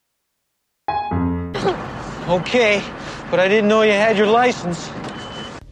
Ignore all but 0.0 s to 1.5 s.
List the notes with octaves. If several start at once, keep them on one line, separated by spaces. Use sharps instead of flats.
G#5
F2